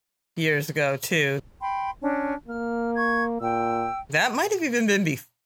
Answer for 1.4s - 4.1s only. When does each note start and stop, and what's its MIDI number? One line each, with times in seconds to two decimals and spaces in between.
1.61 1.90 79
1.61 1.90 83
1.61 1.90 84
2.00 2.34 61
2.00 2.34 62
2.48 3.39 58
2.48 2.89 89
2.96 3.23 85
2.96 3.23 92
3.41 3.87 46
3.41 3.97 79
3.41 3.97 88